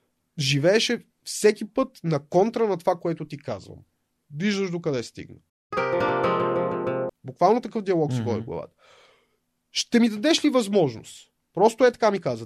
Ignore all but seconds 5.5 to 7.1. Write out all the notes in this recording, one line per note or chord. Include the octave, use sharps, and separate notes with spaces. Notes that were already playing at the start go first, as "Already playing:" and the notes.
C3 G4 G#4 A#4
F3
A#3 D4
C3
F3 G#3 C4
C3
F3
C3
C3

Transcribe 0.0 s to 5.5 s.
Живееше всеки път на контра на това, което ти казвам. Виждаш докъде стигна.